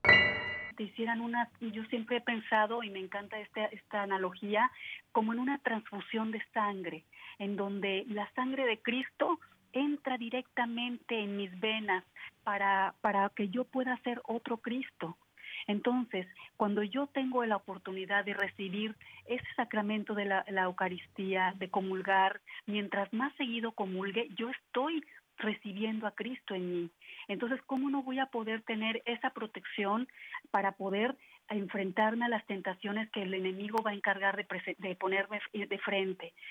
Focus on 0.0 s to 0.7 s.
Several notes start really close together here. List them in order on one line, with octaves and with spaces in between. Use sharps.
C#7 B6 F7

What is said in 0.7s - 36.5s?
te hicieran una, yo siempre he pensado, y me encanta esta, esta analogía, como en una transfusión de sangre, en donde la sangre de Cristo entra directamente en mis venas para, para que yo pueda ser otro Cristo Entonces, cuando yo tengo la oportunidad de recibir ese sacramento de la, la Eucaristía, de comulgar, mientras más seguido comulgue, yo estoy recibiendo a Cristo en mí. Entonces, ¿cómo no voy a poder tener esa protección para poder enfrentarme a las tentaciones que el enemigo va a encargar de, de, ponerme de frente?